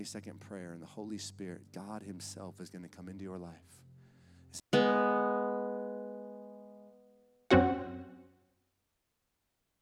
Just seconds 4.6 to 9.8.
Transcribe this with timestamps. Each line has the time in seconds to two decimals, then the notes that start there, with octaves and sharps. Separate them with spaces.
4.73 G#3 B3
7.51 F#2 C4 C#4 F#4 F#5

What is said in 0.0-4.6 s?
second prayer, and the Holy Spirit, God Himself, is going to come into your life. Is